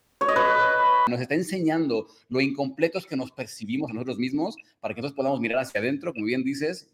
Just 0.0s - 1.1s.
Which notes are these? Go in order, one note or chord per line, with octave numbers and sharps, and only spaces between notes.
C#5
D#5
B4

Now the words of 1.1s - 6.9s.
nos está enseñando lo incompletos que nos percibimos a nosotros mismos para que nosotros podamos mirar hacia adentro, como bien dices,